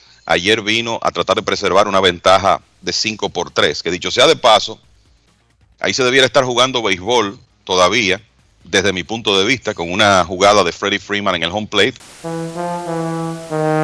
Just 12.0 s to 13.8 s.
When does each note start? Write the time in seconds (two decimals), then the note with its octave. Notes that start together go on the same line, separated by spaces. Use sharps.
12.24 E3
12.55 F3
12.87 E3
13.51 D#3